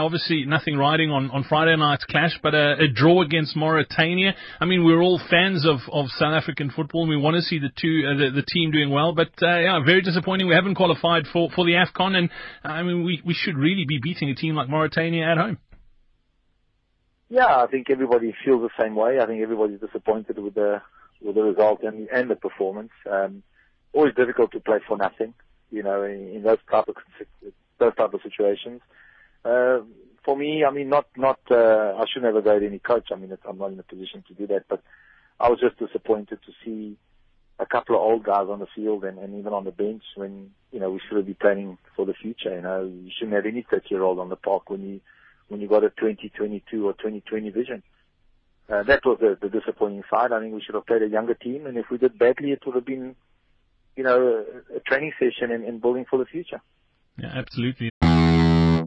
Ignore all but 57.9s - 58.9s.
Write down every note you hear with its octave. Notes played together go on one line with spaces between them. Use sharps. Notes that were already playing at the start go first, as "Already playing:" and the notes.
E2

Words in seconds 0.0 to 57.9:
Obviously, nothing riding on, on Friday night's clash, but a, a draw against Mauritania. I mean, we're all fans of, of South African football, and we want to see the two uh, the, the team doing well. But uh, yeah, very disappointing. We haven't qualified for, for the Afcon, and I mean, we we should really be beating a team like Mauritania at home. Yeah, I think everybody feels the same way. I think everybody's disappointed with the with the result and and the performance. Um, always difficult to play for nothing you know, in, in those type of those type of situations. Uh, for me, I mean, not not uh, I should never go to any coach. I mean, I'm not in a position to do that, but I was just disappointed to see a couple of old guys on the field and, and even on the bench when you know we should be planning for the future. You know, you shouldn't have any 30 year old on the park when you when you got a 2022 or 2020 vision. Uh, that was the, the disappointing side. I think we should have played a younger team, and if we did badly, it would have been you know, a training session in, in building for the future. Yeah, absolutely.